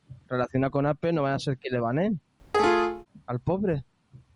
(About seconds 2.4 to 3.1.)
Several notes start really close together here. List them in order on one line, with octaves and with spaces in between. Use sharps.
G#4 A3 F4